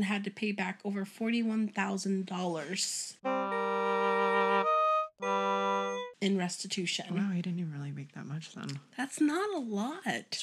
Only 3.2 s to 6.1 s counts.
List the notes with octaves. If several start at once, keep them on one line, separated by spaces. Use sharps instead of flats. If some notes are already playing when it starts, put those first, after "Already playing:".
G3 C4
A#4
D#5
G3 B4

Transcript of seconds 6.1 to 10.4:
in restitution. Wow, he didn't even really make that much then. That's not a lot. It's